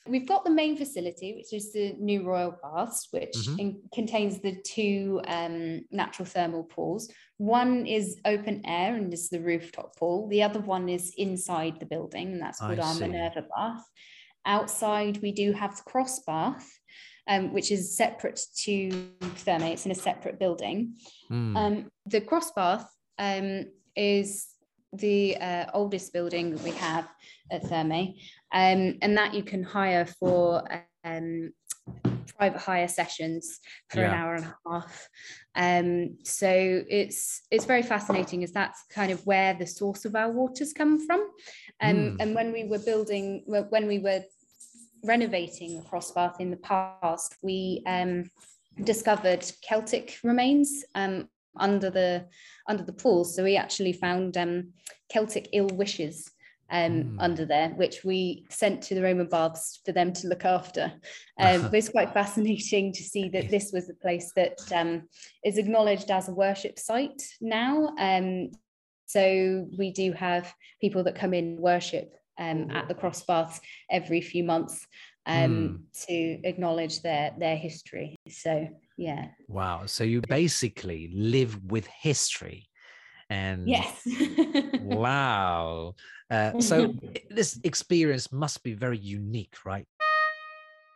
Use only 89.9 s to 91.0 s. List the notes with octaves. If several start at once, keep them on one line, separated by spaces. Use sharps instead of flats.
D#5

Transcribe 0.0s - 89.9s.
We've got the main facility, which is the New Royal Baths, which Mhm. in, contains the two um, natural thermal pools. One is open air and is the rooftop pool. The other one is inside the building, and that's called I our see. Minerva Bath. Outside, we do have the cross bath, um, which is separate to Thermae. It's in a separate building. Hmm. Um, the cross bath um, is the uh, oldest building that we have at Thermae, um, and that you can hire for um, private hire sessions for an hour and a half. Um, so it's it's very fascinating, as that's kind of where the source of our waters come from. Um, Mm. And when we were building, when we were renovating the cross bath in the past, we um, discovered Celtic remains um, under the under the pool. So we actually found um, Celtic ill wishes um, Mm. under there, which we sent to the Roman baths for them to look after. Um, but it's quite fascinating to see that this was a place that um, is acknowledged as a worship site now. Um, so we do have people that come in worship um, at the cross baths every few months um, to acknowledge their their history. So yeah, wow. So you basically live with history. And yes, wow. Uh, so this experience must be very unique, right?